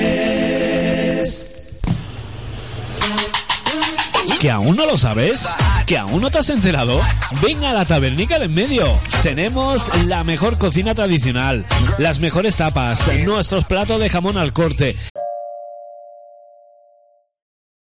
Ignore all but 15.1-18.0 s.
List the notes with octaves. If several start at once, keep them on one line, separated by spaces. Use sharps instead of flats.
D5 D#5 F5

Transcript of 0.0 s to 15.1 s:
¿Que aún no lo sabes? ¿Que aún no te has enterado? Ven a la tabernica de en medio. Tenemos la mejor cocina tradicional, las mejores tapas, nuestros platos de jamón al corte,